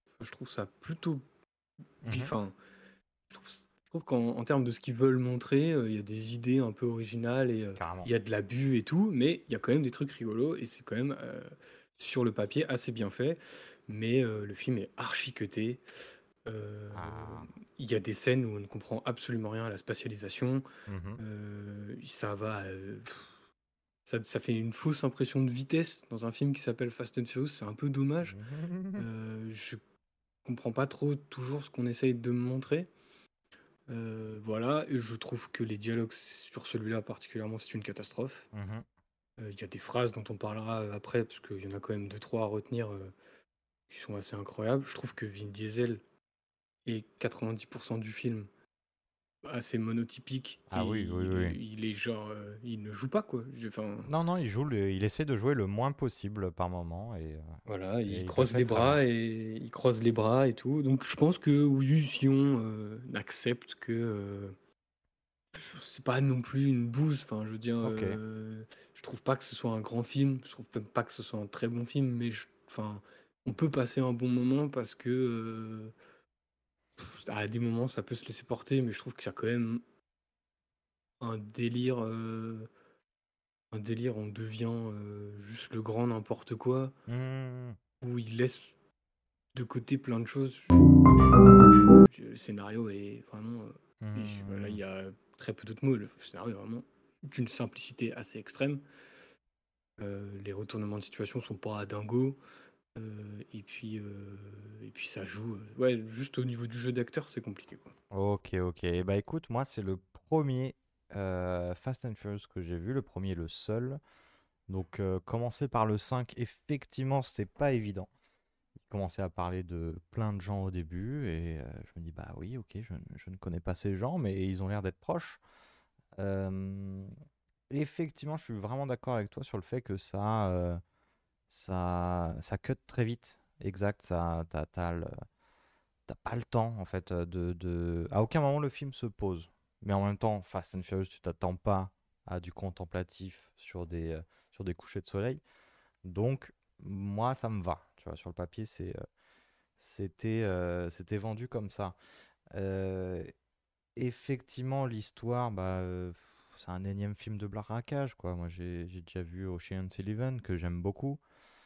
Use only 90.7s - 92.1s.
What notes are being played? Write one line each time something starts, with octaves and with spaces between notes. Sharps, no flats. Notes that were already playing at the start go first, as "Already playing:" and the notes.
Already playing: F2 B5
D3 F3
C2 C6
D6
B2 G3 D#6
E6
G#2 E6
E3 G3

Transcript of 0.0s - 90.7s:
Je trouve ça plutôt. Enfin, je trouve, je trouve qu'en en termes de ce qu'ils veulent montrer, euh, il y a des idées un peu originales et euh, Carrément. il y a de l'abus et tout, mais il y a quand même des trucs rigolos et c'est quand même euh, sur le papier assez bien fait. Mais le film est archi cuté. Euh, Ah. Il y a des scènes où on ne comprend absolument rien à la spatialisation. Mhm. Ça va. ça, ça fait une fausse impression de vitesse dans un film qui s'appelle Fast and Furious. C'est un peu dommage. Je comprends pas trop toujours ce qu'on essaye de me montrer. Euh, voilà, et je trouve que les dialogues sur celui-là particulièrement, c'est une catastrophe. Mhm. Euh, Il y a des phrases dont on parlera après, parce qu'il y en a quand même deux, trois à retenir euh, qui sont assez incroyables. Je trouve que Vin Diesel est 90% du film assez monotypique. Ah oui, oui, oui. il est genre, euh, il ne joue pas quoi. Enfin, Non, non, il joue, le- il essaie de jouer le moins possible par moment et euh, voilà, Et il il croise les bras et il croise les bras et tout. Donc je pense que oui, si on euh, accepte que euh, c'est pas non plus une bouse. Enfin, je veux dire, Ok. euh, je trouve pas que ce soit un grand film. Je trouve même pas que ce soit un très bon film, mais je- enfin, on peut passer un bon moment parce que euh, pff, à des moments ça peut se laisser porter, mais je trouve qu'il y a quand même un délire. euh, un délire, on devient euh, juste le grand n'importe quoi mhm, où il laisse de côté plein de choses.